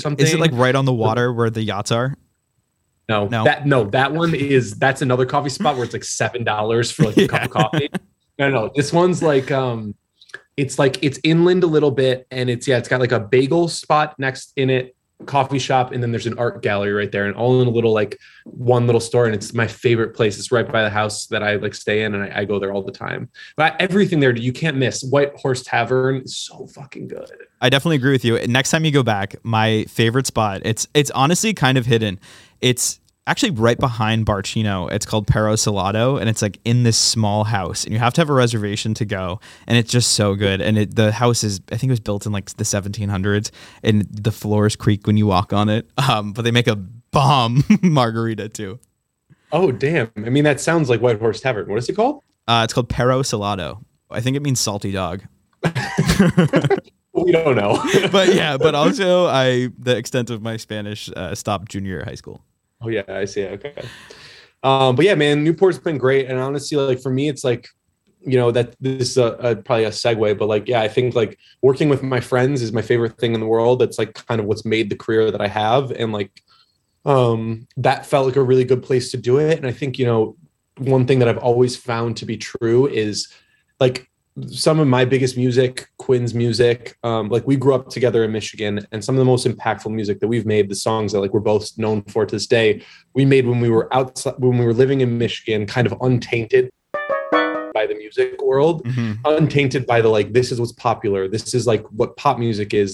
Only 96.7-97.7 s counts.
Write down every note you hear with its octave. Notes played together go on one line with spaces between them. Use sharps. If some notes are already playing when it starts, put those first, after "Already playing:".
D5
C#5 D#5
D#4 B4 D5 E5 F#5 C#6
D#5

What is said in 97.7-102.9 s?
by the music world, Mm-hmm. untainted by the like, this is what's popular, this is like what pop music is,